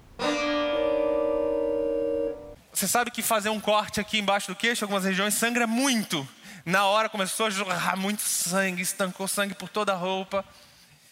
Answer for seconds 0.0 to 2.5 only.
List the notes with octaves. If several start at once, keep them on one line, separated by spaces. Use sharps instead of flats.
A#3 B3 D4
D#4 A#4 C#5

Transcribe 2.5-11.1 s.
você sabe que fazer um corte aqui embaixo do queixo, algumas regiões, sangra muito. Na hora começou a jorrar muito sangue, estancou sangue por toda a roupa.